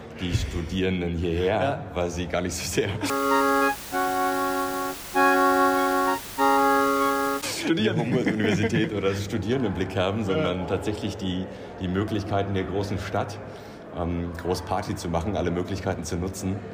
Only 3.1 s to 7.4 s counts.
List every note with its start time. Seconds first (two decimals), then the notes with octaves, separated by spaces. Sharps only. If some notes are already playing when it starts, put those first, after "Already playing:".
Already playing: C#4 G#4
3.31 A#5
3.61 G#5
3.92 C#4 F#4 F#5
5.15 C#4 F#4 G#5
5.77 C#6
6.07 A#5
6.38 C#4 G#4 A#5
7.00 C#6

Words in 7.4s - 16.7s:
Studieren. die Humboldt-Universität oder das Studieren im Blick haben, sondern tatsächlich die, die Möglichkeiten der großen Stadt ähm, groß Party zu machen, alle Möglichkeiten zu nutzen,